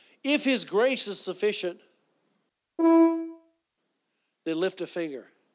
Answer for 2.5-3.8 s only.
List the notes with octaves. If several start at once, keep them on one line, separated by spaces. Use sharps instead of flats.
E4